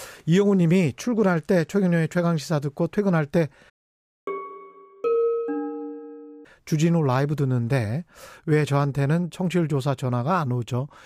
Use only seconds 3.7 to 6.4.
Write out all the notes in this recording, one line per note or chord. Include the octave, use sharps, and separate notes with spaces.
G4
A#4
D4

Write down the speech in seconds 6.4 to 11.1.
주진우 라이브 듣는데 왜 저한테는 청취율 조사 전화가 안 오죠?